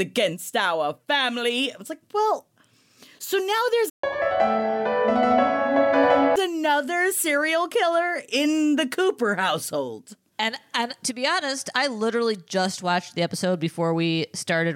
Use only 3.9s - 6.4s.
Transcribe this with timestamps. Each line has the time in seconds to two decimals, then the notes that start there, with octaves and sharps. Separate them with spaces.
4.03 C#5
4.13 D5
4.22 E5
4.31 F#5
4.40 A3 E5 G5
4.85 B4 D5
5.08 B3 E5
5.16 F#5
5.23 E5
5.31 F#5
5.38 C#4 C#5 E5
5.76 C#5 E5
5.93 B4 D5
6.03 F#5
6.10 C#5 E5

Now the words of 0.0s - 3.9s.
against our family. I was like, well, so now there's